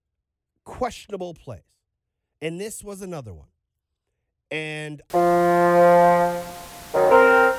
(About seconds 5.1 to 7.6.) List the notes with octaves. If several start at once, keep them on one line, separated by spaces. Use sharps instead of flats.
F3
F#2 D#3
C4 A#4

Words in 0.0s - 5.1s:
questionable plays. And this was another one. And